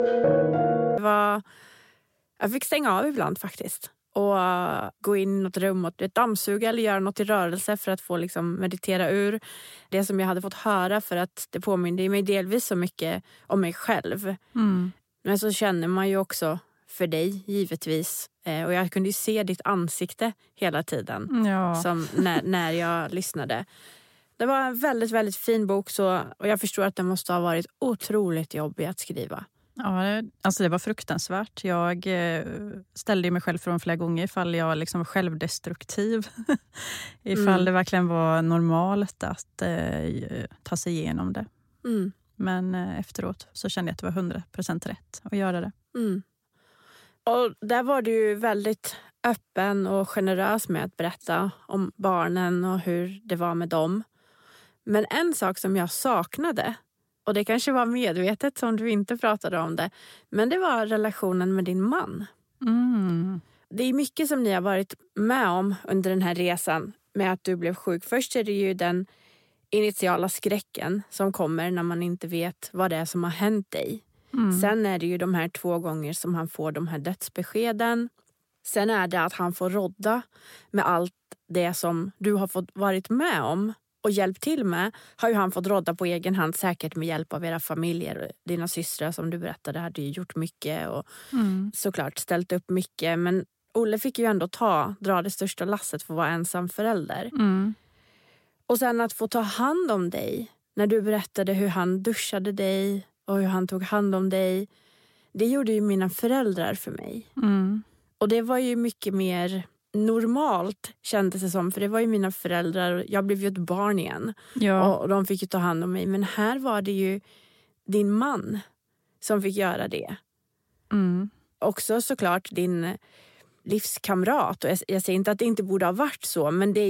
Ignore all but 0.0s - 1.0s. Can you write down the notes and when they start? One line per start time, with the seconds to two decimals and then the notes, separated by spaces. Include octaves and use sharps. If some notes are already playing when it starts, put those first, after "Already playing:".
Already playing: A#3 B4
0.23 D#3 C#5
0.53 A#3 F5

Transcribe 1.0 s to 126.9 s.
var... Jag fick stänga av ibland faktiskt och gå in i något rum och dammsuga eller göra något i rörelse för att få liksom meditera ur det som jag hade fått höra för att det påminde mig delvis så mycket om mig själv. Mm. Men så känner man ju också för dig givetvis. Eh, och jag kunde ju se ditt ansikte hela tiden ja. som när, när jag lyssnade. Det var en väldigt, väldigt fin bok så, och jag förstår att den måste ha varit otroligt jobbig att skriva. Ja, alltså det var fruktansvärt. Jag eh, ställde mig själv från flera gånger ifall jag liksom var självdestruktiv. ifall mm. det verkligen var normalt att eh, ta sig igenom det. Mm. Men eh, efteråt så kände jag att det var 100% rätt att göra det. Mm. Och där var du väldigt öppen och generös med att berätta om barnen och hur det var med dem. Men en sak som jag saknade, och det kanske var medvetet som du inte pratade om det, men det var relationen med din man. Mm. Det är mycket som ni har varit med om under den här resan med att du blev sjuk. Först är det ju den initiala skräcken som kommer när man inte vet vad det är som har hänt dig. Mm. Sen är det ju de här två gånger som han får de här dödsbeskeden. Sen är det att han får rodda med allt det som du har fått varit med om och hjälpt till med har ju han fått rodda på egen hand säkert med hjälp av era familjer. Dina systrar som du berättade hade ju gjort mycket och mm. såklart ställt upp mycket. Men Olle fick ju ändå ta, dra det största lasset för att vara ensam förälder. Mm. Och sen att få ta hand om dig när du berättade hur han duschade dig, och hur han tog hand om dig. Det gjorde ju mina föräldrar för mig. Mm. Och det var ju mycket mer normalt kändes det som. För det var ju mina föräldrar. Jag blev ju ett barn igen. Ja. Och de fick ju ta hand om mig. Men här var det ju din man som fick göra det. Mm. Också såklart din livskamrat. Och jag, jag säger inte att det inte borde ha varit så, men det är